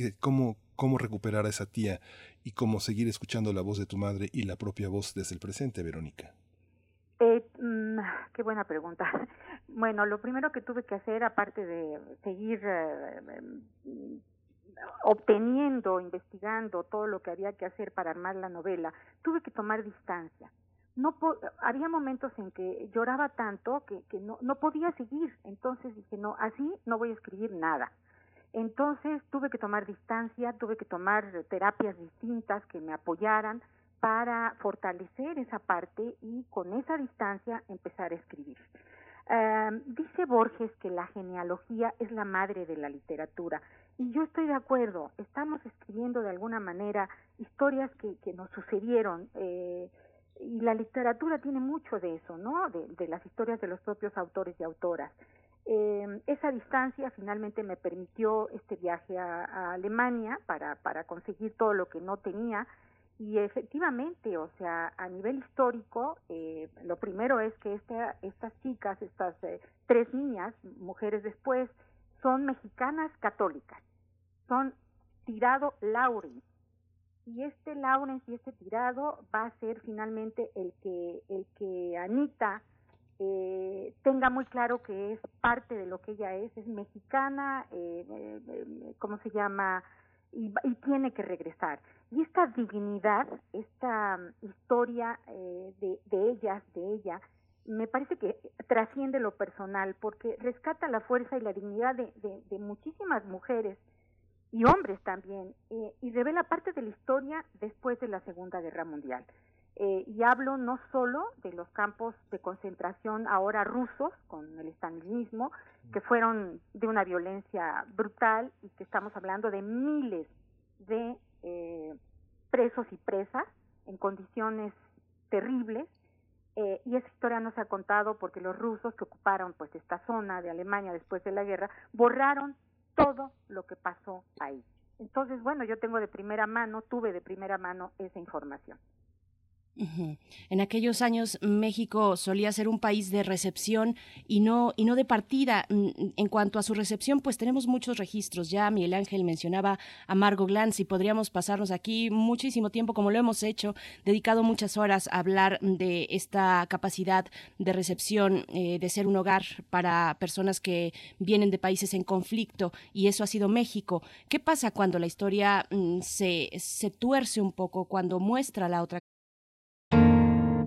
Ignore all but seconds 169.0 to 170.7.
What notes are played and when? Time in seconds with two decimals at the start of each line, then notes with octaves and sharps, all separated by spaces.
169.91 F2 A2 D3 D#3 A#3 D4